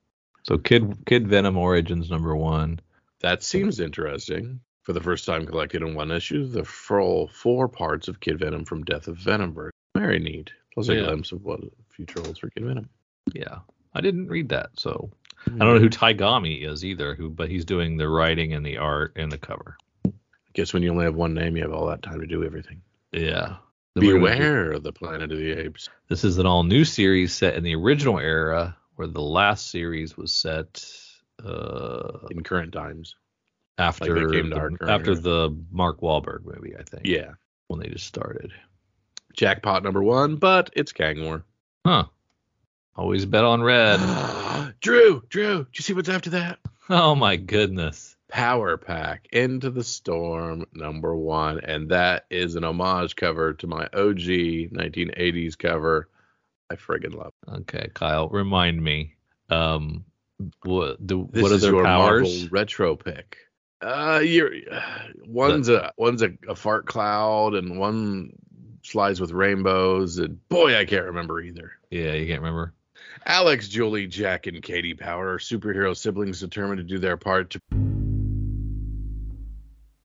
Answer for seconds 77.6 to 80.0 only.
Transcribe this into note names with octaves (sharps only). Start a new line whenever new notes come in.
G#1 C#3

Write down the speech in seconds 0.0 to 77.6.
So Kid Kid Venom Origins number one. That seems interesting. For the first time collected in one issue, the full four parts of Kid Venom from Death of Venomverse. Very neat. Plus a glimpse of what future holds for Kid Venom. Yeah, I didn't read that, so I don't know who Taigami is either. Who, but he's doing the writing and the art and the cover. I guess when you only have one name, you have all that time to do everything. Yeah. Then do- Beware of the Planet of the Apes. This is an all new series set in the original era, where the last series was set uh, in current times. after came the, after era. the Mark Wahlberg movie, I think. Yeah. when they just started. Jackpot number one, but it's Kangmore. Huh. Always bet on red. Drew, Drew, do you see what's after that? oh my goodness. Power Pack Into the Storm number one. And that is an homage cover to my OG 1980s cover. I friggin' love it. Okay, Kyle, remind me. Um, what the This what are is their your powers? Marvel retro pick. Uh, you're one's a one's a, a fart cloud and one slides with rainbows and boy I can't remember either. Yeah, you can't remember. Alex, Julie, Jack, and Katie Power are superhero siblings determined to do their part to